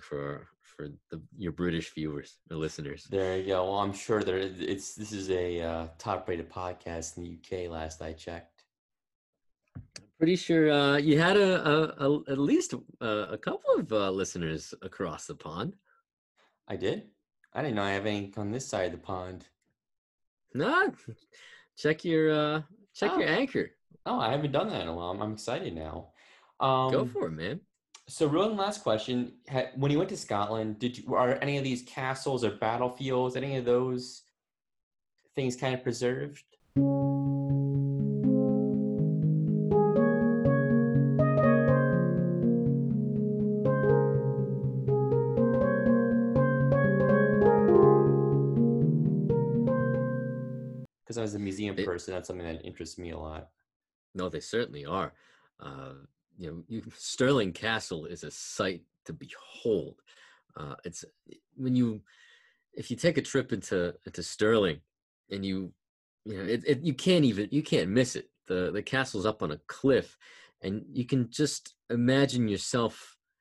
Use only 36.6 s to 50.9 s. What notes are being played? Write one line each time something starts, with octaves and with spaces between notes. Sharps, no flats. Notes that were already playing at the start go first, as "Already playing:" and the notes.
C#3 C#4
C#3
C#3
C#3
C#3
G#3
G#3 C4
G#3
G#3
D#3
D#3
G#3
G3 G#4
A#3 C#5
A#3
C#3 C#5
A#3
C#3
C#3 D#5
D#5
A#3 C#5
C#3 C5
F3
F3
A#3
C#3
G#3
G#3
G#3
C#3 C5
G#4
C#3 A#4
C3
G3
C3
C3 G#4
C3 A#4
A#3 C5
C5
G3 C#5
A#3 C5
A#3
C#3 C5
C#3
C#5
G3
C5
G#3 C#5
G#3
G#4
A#4
G#3
F4
G4
C#3 G#4
C#3
C#3
A#3
D#3
G3
C3 A#4
A#3
C5
C3
C5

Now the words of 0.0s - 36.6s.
for for the, your British viewers or listeners. There you go. Well, I'm sure there it's this is a uh, top rated podcast in the UK. Last I checked. I'm Pretty sure uh, you had a, a, a at least a, a couple of uh, listeners across the pond. I did. I didn't know I have any on this side of the pond. No, check your uh check oh. your anchor. Oh, I haven't done that in a while. I'm excited now. Um, Go for it, man. So, real last question: When you went to Scotland, did you are any of these castles or battlefields, any of those things kind of preserved?